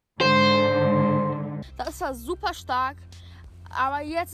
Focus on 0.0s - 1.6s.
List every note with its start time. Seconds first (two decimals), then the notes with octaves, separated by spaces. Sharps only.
0.21 G#2 D3 C5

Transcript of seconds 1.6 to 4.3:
Das war super stark, aber jetzt